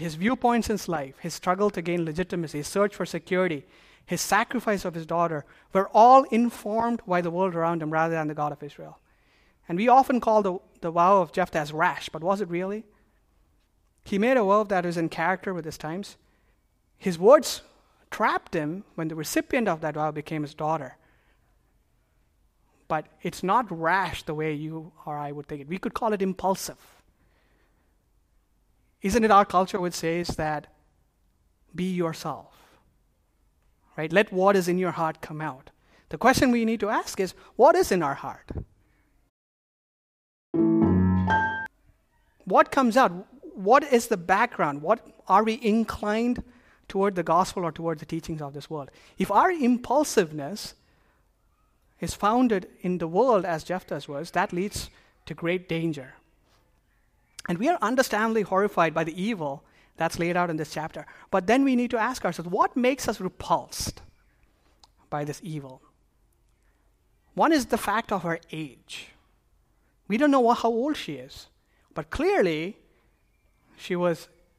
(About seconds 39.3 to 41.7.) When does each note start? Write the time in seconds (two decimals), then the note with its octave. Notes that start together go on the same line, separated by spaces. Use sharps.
40.54 E3 A3
40.82 F#2
41.27 A5 G6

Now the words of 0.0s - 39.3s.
His viewpoints in his life, his struggle to gain legitimacy, his search for security, his sacrifice of his daughter were all informed by the world around him rather than the God of Israel. And we often call the, the vow of Jephthah as rash, but was it really? He made a vow that was in character with his times. His words trapped him when the recipient of that vow became his daughter but it's not rash the way you or I would think it. We could call it impulsive. Isn't it our culture which says that be yourself? Right? Let what is in your heart come out. The question we need to ask is what is in our heart?